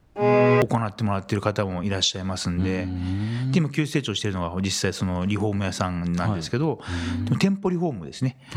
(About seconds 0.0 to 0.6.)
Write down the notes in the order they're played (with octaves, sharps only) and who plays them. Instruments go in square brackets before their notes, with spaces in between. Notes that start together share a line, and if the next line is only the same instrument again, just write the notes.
[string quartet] B2 G#3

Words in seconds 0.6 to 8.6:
行ってもらってる方もいらっしゃいますんで、で今急成長しているのが実際そのリフォーム屋さんなんですけど、でも店舗リフォームですね、